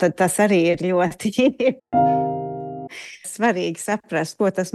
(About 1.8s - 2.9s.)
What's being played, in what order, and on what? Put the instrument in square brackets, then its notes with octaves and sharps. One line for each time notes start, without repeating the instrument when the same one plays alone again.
[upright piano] C3 D#3 C4 D#4 F5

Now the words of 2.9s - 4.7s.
svarīgi saprast, ko tas